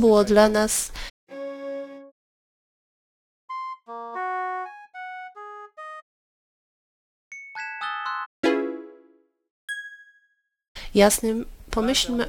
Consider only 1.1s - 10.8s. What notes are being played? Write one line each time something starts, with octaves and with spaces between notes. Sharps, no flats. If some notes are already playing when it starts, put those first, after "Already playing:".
C#4 C#5
C6
A#3
F#4
G#5
F#5
G#4
D#5
C#7
A5 F#6 G#6 B6 E7
G#5 D#6 E6 F#6 A6 G7
C6 E6 F#6
C#4 E4 F4 G#4 B4
G#6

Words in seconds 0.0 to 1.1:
było dla nas